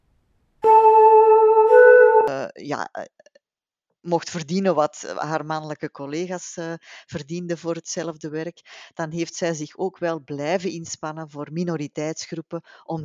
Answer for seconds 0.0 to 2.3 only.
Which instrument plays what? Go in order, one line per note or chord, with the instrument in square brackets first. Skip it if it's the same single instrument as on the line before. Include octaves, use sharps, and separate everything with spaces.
[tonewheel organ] A4 [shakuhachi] A5
[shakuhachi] B4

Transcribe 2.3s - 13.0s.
ja, mocht verdienen wat haar mannelijke collega's uh, verdienden voor hetzelfde werk, dan heeft zij zich ook wel blijven inspannen voor minoriteitsgroepen om